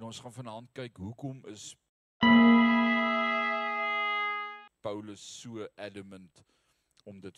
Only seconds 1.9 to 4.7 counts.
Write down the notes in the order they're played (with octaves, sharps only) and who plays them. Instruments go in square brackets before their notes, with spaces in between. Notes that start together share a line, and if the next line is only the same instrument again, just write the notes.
[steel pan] A#3 [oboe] G#4 [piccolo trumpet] E5 [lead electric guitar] B5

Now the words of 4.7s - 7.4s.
Paulus so adamant om dit